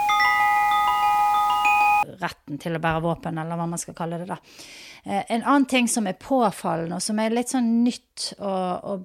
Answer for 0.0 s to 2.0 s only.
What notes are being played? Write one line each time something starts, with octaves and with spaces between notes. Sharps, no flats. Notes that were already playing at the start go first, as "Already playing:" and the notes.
Already playing: G#5
D#6 C7
B6
B5 C7
G#5
G#5
D#6
B5
G#5
G#5
D#6
B5
G#5 D#7
G#5 D#7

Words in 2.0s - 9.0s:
retten til å bære våpen, eller hva man skal kalle det. da. Eh, en annen ting som er påfallende, og som er litt sånn nytt og, og